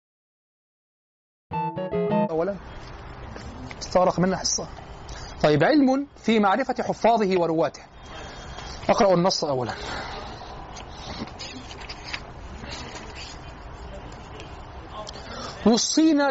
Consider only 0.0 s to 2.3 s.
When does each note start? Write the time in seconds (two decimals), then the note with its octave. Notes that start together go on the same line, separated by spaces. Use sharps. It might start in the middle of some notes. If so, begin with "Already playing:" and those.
1.51 D#3 E3 A5
1.76 D#3 F#3 C#5
1.92 F3 G#4 E5
2.10 D#3 F3 G#3 D#5 A5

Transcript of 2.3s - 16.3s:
أولا. استغرق منا حصة. طيب علم في معرفة حفاظه ورواته. أقرأ النص أولا. وصينا